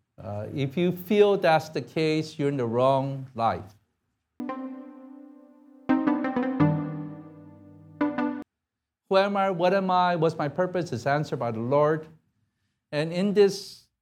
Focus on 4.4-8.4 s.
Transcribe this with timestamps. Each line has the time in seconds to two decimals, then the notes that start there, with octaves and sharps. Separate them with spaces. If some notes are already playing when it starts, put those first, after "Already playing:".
Already playing: B3 D4
4.49 C4
5.89 C4 D#4
6.07 B3 D4
6.24 C4
6.36 B3
6.43 C4
6.60 G2 D#3 B3 D4
8.01 B3 D4
8.18 B3 D4